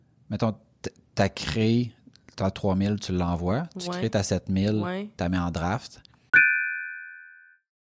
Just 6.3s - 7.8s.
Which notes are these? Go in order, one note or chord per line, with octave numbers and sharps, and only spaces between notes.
F#6 G6 A6 D7 D#7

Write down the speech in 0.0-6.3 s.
mettons, t'as créé ta 3000, tu l'envoies, tu Ouais. crées ta 7000, Ouais. t'as mets en draft.